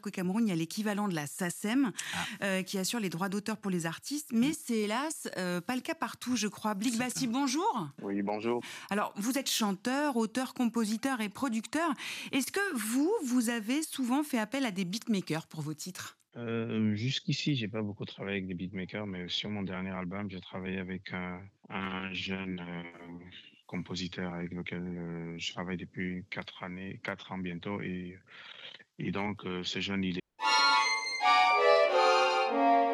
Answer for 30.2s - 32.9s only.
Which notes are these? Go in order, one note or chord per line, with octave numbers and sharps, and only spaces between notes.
A5 B5 C#6 D#6 F6
C7
F#5 G#5 A#5 D6
G#4 B4 D5 E5
F#4 A4 C5 G5 D#6 F6
A#3 C#4